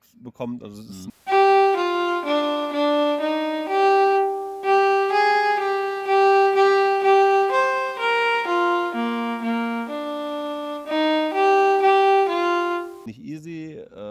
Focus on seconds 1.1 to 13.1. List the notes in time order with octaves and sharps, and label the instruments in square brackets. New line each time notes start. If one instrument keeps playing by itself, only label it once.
[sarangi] G4
F4
D4
D4
D#4
G4
G4
G#4
G4
G4
G4
G4
C5
A#4
F4
A#3
A#3
D4
D#4
G4
G4
F4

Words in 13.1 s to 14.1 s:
nicht easy, äh,